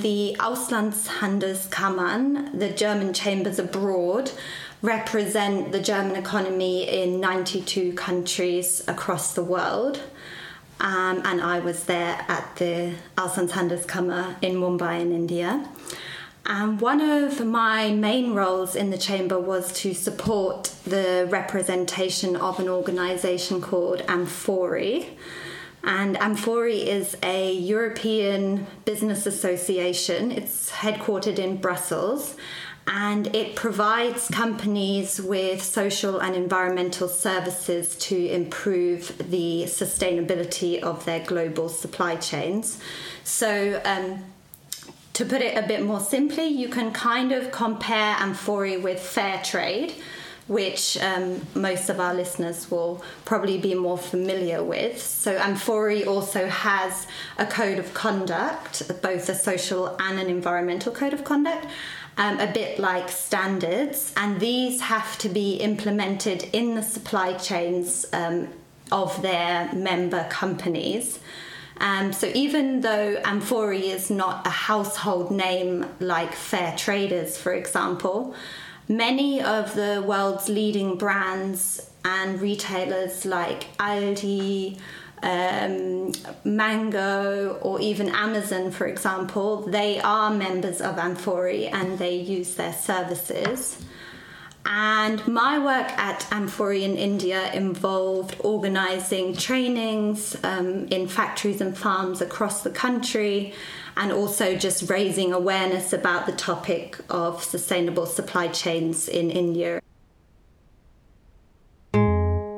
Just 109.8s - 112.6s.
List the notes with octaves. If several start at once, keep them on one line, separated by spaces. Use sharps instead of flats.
A2 G#3
F2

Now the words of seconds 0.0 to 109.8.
the Auslandshandelskammern, the German chambers abroad, represent the German economy in 92 countries across the world. Um, and I was there at the Auslandshandelskammer in Mumbai in India. And one of my main roles in the chamber was to support the representation of an organisation called Amfori. And Amfori is a European business association. It's headquartered in Brussels and it provides companies with social and environmental services to improve the sustainability of their global supply chains. So, um, to put it a bit more simply, you can kind of compare Amfori with fair trade, which um, most of our listeners will probably be more familiar with. So, Amfori also has a code of conduct, both a social and an environmental code of conduct. Um, a bit like standards, and these have to be implemented in the supply chains um, of their member companies. Um, so even though Amfori is not a household name like Fair Traders, for example, many of the world's leading brands and retailers like Aldi, um, Mango, or even Amazon, for example, they are members of Amfori and they use their services. And my work at Amfori in India involved organising trainings um, in factories and farms across the country and also just raising awareness about the topic of sustainable supply chains in India